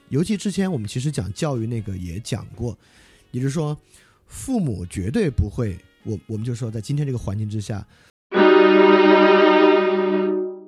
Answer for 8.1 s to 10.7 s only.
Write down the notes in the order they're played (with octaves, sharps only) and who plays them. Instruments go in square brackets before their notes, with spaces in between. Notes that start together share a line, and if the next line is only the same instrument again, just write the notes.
[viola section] G3 D#4 [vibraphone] F#4